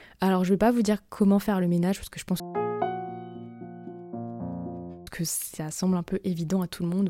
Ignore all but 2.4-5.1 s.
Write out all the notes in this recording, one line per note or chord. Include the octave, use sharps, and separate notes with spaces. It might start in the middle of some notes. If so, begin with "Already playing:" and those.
Already playing: F3
A#2 G#4 G#5
F3 F#4 F#5
A#2
A#2
F3
F3
A#2
F2
F3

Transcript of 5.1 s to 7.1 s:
que ça semble un peu évident à tout le monde.